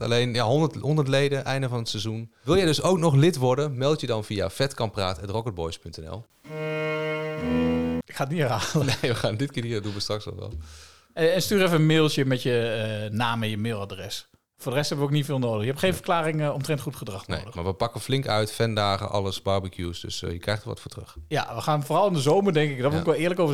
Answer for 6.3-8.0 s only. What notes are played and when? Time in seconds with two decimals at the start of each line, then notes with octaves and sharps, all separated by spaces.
6.48 D#3
7.40 E2 E3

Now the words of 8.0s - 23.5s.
Ik ga het niet herhalen. Nee, we gaan dit keer hier doen we straks nog wel. En, en stuur even een mailtje met je eh, naam en je mailadres. Voor de rest hebben we ook niet veel nodig. Je hebt geen verklaring eh, omtrent goed gedrag Nee, nodig. maar we pakken flink uit. Fandagen, alles, barbecues. Dus eh, je krijgt er wat voor terug. Ja, we gaan vooral in de zomer, denk ik, daar moet ik wel eerlijk over